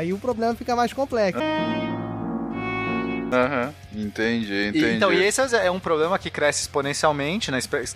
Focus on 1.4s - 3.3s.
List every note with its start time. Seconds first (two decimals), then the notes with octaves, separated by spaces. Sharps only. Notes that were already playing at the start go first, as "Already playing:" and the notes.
Already playing: A1 D#4
1.58 A2 F3 A#3 C#4
1.90 A1
2.21 A2 F3 A#3 C#4
2.54 A1 F#4
2.86 A2 F3 A#3 C#4